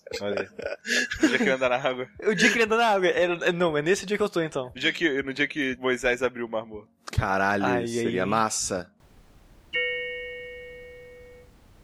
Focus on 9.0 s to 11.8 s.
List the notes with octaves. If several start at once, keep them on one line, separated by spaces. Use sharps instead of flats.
B4 A#6 C#7 F7 F#7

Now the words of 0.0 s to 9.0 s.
Olha aí. O dia que eu andar na água. O dia que ele anda na água. Era- não, é nesse dia que eu tô, então. No dia que, no dia que Moisés abriu o mar morto. Caralho, Ai, seria ai. massa.